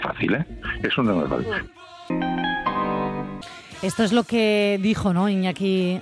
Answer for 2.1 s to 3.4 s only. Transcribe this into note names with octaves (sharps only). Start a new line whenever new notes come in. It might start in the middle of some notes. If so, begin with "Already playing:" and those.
Already playing: F3 C4 D#4
G5
G5
G#5
D3 G3 B3 D#4 C6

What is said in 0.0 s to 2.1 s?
fácil, ¿eh? Eso no es nada fácil.